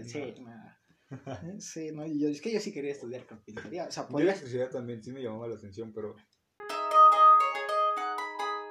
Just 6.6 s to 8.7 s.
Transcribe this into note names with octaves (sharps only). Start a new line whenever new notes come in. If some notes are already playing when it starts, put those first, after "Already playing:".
Already playing: G#4
D#4 E5
D#5
G#4 D#5
C#5
G#4
D#5
D#4 F#5
B5
G#4 B5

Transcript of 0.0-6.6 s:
Sí, sí, nada. Sí, no, yo, es que yo sí quería estudiar carpintería. O sea, Yo también sí me llamaba la atención, pero